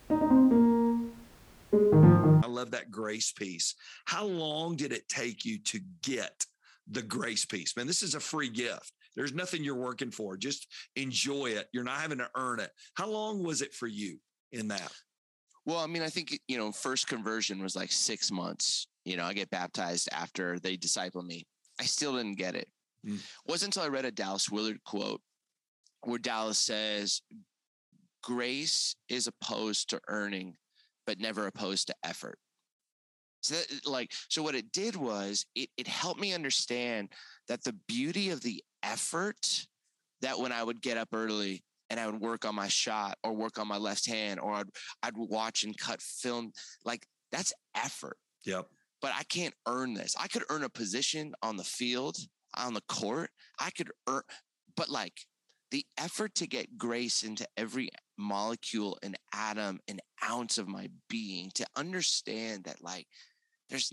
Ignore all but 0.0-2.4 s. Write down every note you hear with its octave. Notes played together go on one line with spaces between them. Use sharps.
D#4
D#4
C4
A#3
G#3
D#3
F3
D#3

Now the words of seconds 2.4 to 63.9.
I love that grace piece. How long did it take you to get the grace piece. Man, this is a free gift. There's nothing you're working for. Just enjoy it. You're not having to earn it. How long was it for you in that? Well, I mean, I think, you know, first conversion was like six months. You know, I get baptized after they disciple me. I still didn't get it. Mm. It wasn't until I read a Dallas Willard quote where Dallas says, grace is opposed to earning, but never opposed to effort. So that, like, so what it did was it, it helped me understand that the beauty of the effort that when I would get up early and I would work on my shot or work on my left hand or I'd, I'd watch and cut film, like that's effort. Yep. But I can't earn this. I could earn a position on the field, on the court. I could earn, but like the effort to get grace into every molecule an atom an ounce of my being to understand that like there's